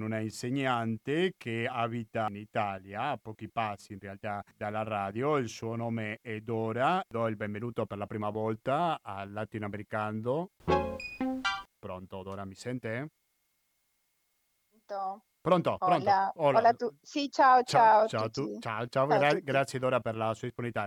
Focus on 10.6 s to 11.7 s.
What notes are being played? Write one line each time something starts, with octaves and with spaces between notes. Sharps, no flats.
E2 F#3 A3 C#4 C5 G#5
D#7
C4
G5 B5 D6 F6 G6